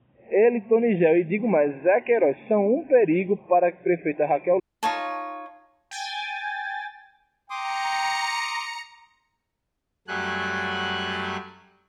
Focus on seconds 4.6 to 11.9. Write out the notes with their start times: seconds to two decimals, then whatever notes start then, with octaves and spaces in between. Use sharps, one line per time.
4.83 D#4 F4 C#5 A5
5.91 G5 G#5 A6
7.50 G5 A#5 C6 D6 D#6 C#7
10.08 F#2 F#3 G3 A3 G#5 F#6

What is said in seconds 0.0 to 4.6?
ele, Tony Gel e digo mais, Zé Queiroz são um perigo para a prefeita Raquel